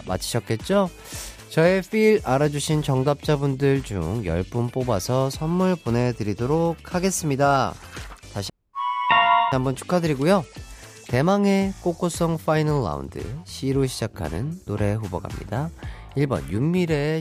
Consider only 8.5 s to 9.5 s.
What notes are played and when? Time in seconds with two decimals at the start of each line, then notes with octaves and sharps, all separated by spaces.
8.74 B5 C#6
9.11 F5 A#5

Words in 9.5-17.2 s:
한번 축하드리고요. 대망의 꼬꼬송 파이널 라운드 시로 시작하는 노래 후보 갑니다. 1번 윤미래의